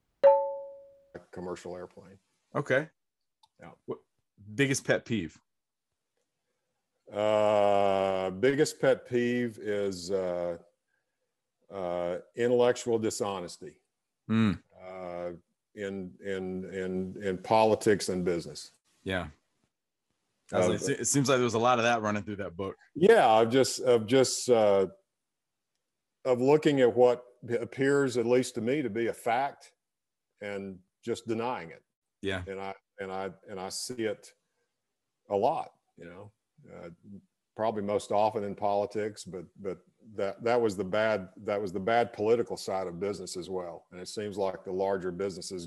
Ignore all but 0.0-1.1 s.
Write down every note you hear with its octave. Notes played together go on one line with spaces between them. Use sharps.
C#5 A5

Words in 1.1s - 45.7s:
a commercial airplane. Okay. Yeah. What, biggest pet peeve? Uh, biggest pet peeve is uh, uh, intellectual dishonesty mm. uh, in in in in politics and business. Yeah. Like, it seems like there was a lot of that running through that book. Yeah, of just of just uh, of looking at what appears, at least to me, to be a fact, and just denying it. Yeah. And I and I and I see it a lot. You know, uh, probably most often in politics, but but that that was the bad that was the bad political side of business as well. And it seems like the larger businesses